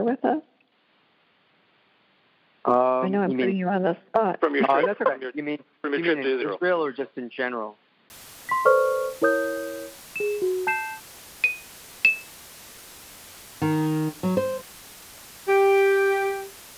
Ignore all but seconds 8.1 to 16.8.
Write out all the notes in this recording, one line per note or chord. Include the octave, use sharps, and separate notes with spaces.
C6 B6
A4 B4 C5 D5 C#6 F6
E4 A#4 C#5 D#6 G6
G#4 E7
F#4
A5 G6 C7 E7
D#7
E7
D#3
F#3
C5
G4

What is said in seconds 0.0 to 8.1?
with us? Um, I know I'm you putting mean, you on the spot. From your Oh, trip, that's from okay. your, You mean from your you trip mean to Israel. Israel or just in general?